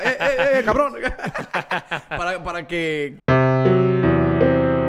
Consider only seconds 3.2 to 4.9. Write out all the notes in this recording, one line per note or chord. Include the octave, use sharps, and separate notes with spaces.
C3
F#3
E2
C4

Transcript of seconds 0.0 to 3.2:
¡Eh, eh, eh, cabrón! para, para que...